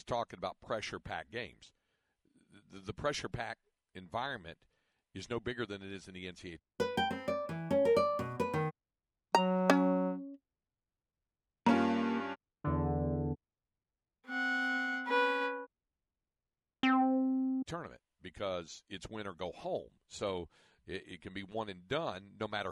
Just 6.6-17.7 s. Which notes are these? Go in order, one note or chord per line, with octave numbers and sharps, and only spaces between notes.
B4
G5
C4
D5
E3
C#4
A#4
D5
B2
B4
D#3
F#3 A#5
C#4
G2 A#3 C#4 F4
E2 D3
C4 F#5
C#4 B4
C4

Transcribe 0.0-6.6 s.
talking about pressure packed games. The, the pressure packed environment is no bigger than it is in the NCAA